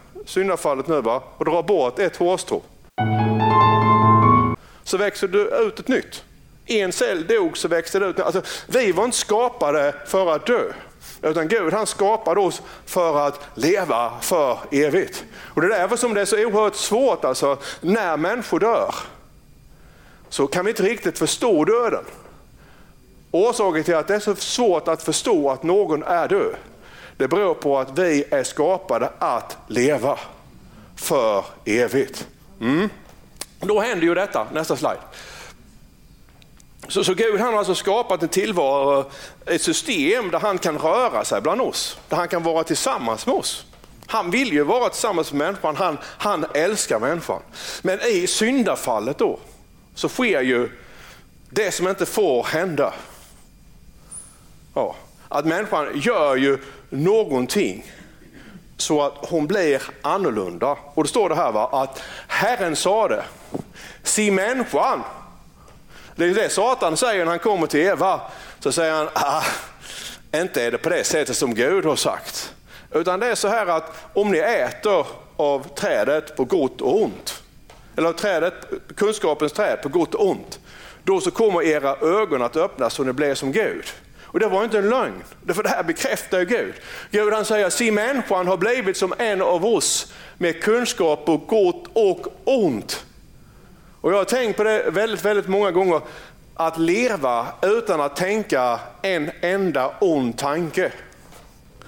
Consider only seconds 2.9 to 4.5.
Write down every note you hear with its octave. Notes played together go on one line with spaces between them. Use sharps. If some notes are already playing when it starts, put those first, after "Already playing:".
A2 F#5
A3 G#5
A3 A5
C6
A2 A5
A3 C6
A2 C6
E2 C#6